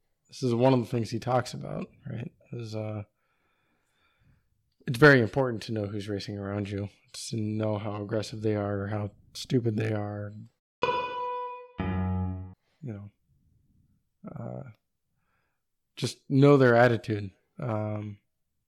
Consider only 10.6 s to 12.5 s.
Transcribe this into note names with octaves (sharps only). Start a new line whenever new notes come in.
B4
F#2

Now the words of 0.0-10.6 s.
this is one of the things he talks about, right? Is uh, it's very important to know who's racing around you, to know how aggressive they are or how stupid they are,